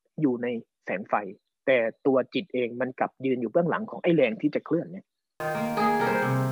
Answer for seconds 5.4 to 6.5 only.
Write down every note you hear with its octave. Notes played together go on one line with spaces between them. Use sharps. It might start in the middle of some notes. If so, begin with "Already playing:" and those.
Already playing: D#3 D#4 F4
A#3
A#3 G#4
G3 A#4
C5
C3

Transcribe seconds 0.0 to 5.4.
อยู่ในแสงไฟแต่ตัวจิตเองมันกลับยืนอยู่เบื้องหลังของไอ้แรงที่จะเคลื่อนเนี่ย